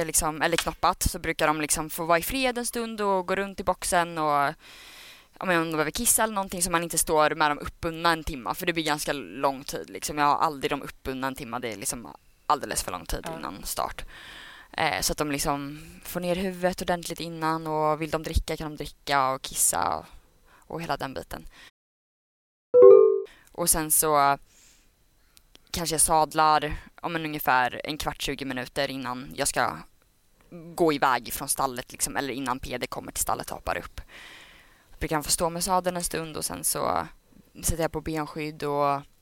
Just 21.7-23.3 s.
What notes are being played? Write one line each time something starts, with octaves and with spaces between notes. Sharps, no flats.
B4
G4
A4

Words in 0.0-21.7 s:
jag liksom, eller knoppat så brukar de liksom få vara i fred en stund och gå runt i boxen och om de behöver kissa eller någonting så man inte står med dem uppbundna en timme för det blir ganska lång tid liksom. Jag har aldrig dem uppbundna en timme, det är liksom alldeles för lång tid innan start. Eh, så att de liksom får ner huvudet ordentligt innan och vill de dricka kan de dricka och kissa och, och hela den biten.